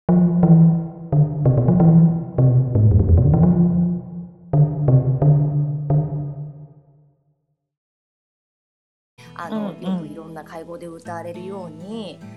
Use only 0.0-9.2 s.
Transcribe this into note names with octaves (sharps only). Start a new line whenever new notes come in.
F3
E3
D3
C3
B2
F3
E3
C3
B2
G#2
A2
F2
E2
F2
B2
D3
E3
F3
D3
C3
D3
D3